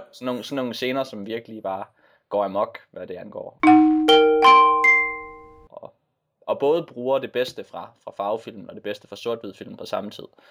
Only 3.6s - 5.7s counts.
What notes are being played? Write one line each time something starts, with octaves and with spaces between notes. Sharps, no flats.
D#4 F#5
A#4 G5 G7
G5 C6 D7
C7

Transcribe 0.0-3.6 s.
Sådan, nogle, sådan nogle scener, som virkelig bare går amok, hvad det angår.